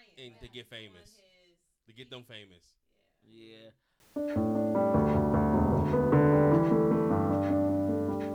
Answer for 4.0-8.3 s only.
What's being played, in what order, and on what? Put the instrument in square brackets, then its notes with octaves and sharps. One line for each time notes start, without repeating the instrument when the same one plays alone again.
[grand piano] D4
A2
D4
G3
D2
D2
D2
E1
D2
B3
D3
G3
E3
A3
A3
G2
D4
D4
D4
A3
G3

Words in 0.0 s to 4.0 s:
and to get famous, to get them famous. yeah.